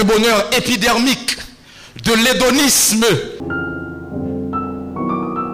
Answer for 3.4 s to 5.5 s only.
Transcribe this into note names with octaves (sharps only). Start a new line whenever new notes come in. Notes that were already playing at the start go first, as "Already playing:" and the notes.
Already playing: F2 C#3 E3
F6
F2 D3 G3 C4
E6
D#3 F#3 B3 E4 C#6
D6
D#6
E6